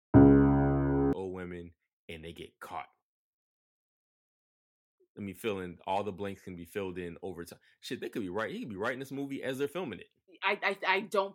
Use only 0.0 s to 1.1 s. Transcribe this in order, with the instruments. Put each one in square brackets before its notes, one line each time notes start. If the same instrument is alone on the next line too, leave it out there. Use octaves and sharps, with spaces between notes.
[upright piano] C#2 C#3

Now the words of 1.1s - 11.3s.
old women and they get caught. I mean, filling all the blanks can be filled in over time. Shit, they could be right. He could be writing this movie as they're filming it. I, I I don't